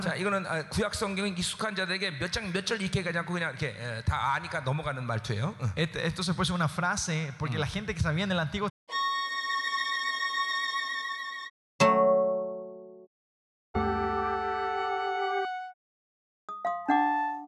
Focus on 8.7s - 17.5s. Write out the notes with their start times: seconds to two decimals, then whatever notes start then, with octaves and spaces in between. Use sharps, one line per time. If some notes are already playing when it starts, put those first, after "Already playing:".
8.90 C#6 A#6
11.80 F#3 A3
13.75 C#2 F#2 A3 G4 A4 F#5
16.49 D#6
16.65 F5 C6 D#6
16.89 D4 F#5 A5 D6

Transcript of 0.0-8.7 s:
자, 이거는 어, 구약 성경에 익숙한 자들에게 몇 장 몇 절 읽게 가지 않고 그냥 이렇게 어, 다 아니까 넘어가는 말투예요. 어. Este- esto se puede ser una frase, porque la gente que sabía en el Antiguo